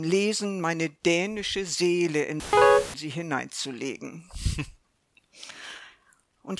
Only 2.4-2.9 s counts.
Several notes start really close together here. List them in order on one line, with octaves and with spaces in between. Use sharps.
G#4 B4 C#5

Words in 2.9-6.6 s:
sie hineinzulegen. Und